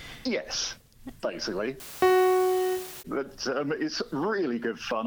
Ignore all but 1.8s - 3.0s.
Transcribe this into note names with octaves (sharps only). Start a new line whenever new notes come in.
F#4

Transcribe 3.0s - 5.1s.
But um, it's really good fun.